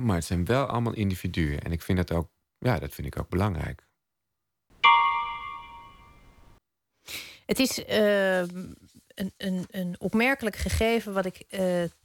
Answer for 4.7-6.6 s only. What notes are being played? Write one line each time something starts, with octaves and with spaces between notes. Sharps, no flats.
A#5 C#6 D6 C7 D7 F#7